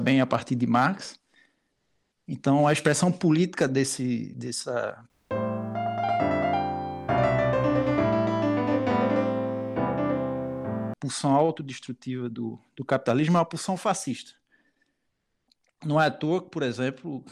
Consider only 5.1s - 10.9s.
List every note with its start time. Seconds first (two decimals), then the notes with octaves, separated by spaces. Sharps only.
5.31 A2 G3 C5
5.75 F5
5.86 F5
5.98 F5
6.03 G5
6.09 F5
6.20 F2 D3 G3 E5
6.31 E5
6.42 F5
6.53 G5
7.09 C2 B2 G3 F5
7.18 D5
7.23 E5
7.38 D5
7.53 C5
7.64 D4
7.75 C4
7.87 D4
7.98 A2 G3 E4
8.12 E4
8.27 E4
8.42 D4
8.57 B3
8.67 D4
8.72 C4
8.87 A2 G3 B3
9.01 C4
9.10 D4
9.16 C4
9.76 E2 C3 E3 G3 B3
9.87 C4
9.98 D4
10.09 C4
10.65 A2 G3